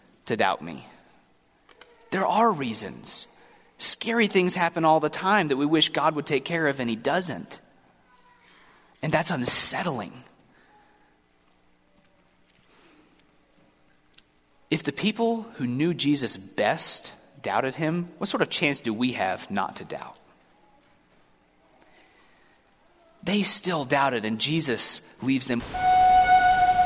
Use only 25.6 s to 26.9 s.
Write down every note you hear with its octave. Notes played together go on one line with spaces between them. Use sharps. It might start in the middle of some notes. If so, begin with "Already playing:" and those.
F#5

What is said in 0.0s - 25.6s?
to doubt me. There are reasons. Scary things happen all the time that we wish God would take care of, and he doesn't. And that's unsettling. If the people who knew Jesus best doubted him, what sort of chance do we have not to doubt? They still doubted, and Jesus leaves them